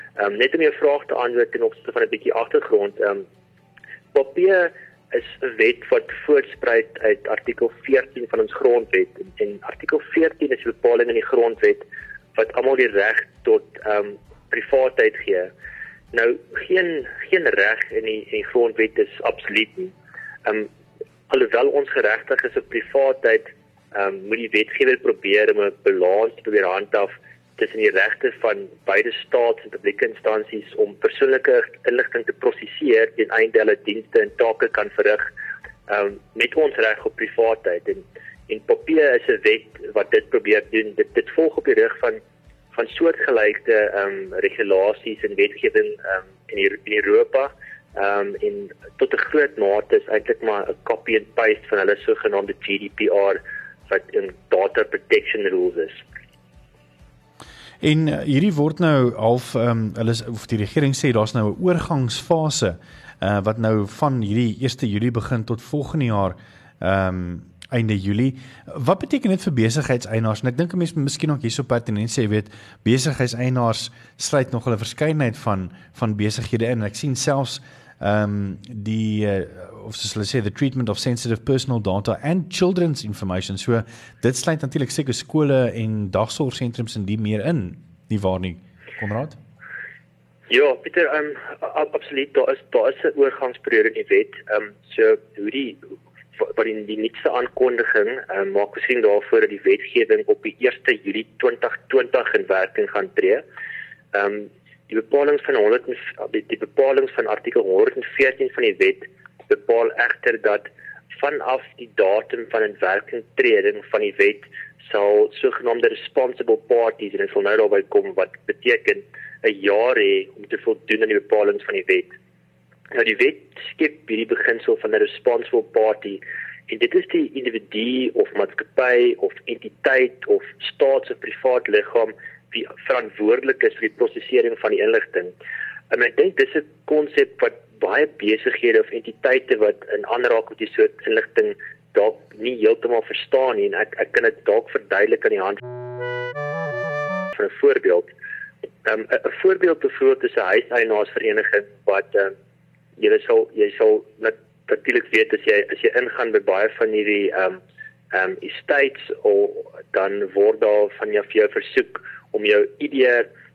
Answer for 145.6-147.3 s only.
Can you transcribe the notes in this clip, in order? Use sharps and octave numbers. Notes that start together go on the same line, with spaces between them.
B2
B4
D3 D5
E3
D3
B2
E3
D3
F#3